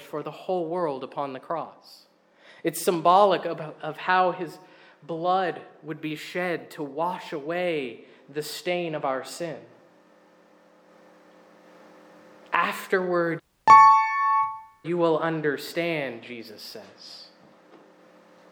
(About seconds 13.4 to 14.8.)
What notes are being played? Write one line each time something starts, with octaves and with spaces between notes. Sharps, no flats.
A5 C#6